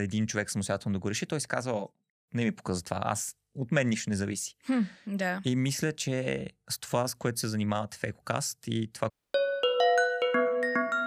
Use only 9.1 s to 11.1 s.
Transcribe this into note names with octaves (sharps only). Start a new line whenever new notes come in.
C#5
B4
F5
F#6
B4
B3
A#6
B3
F6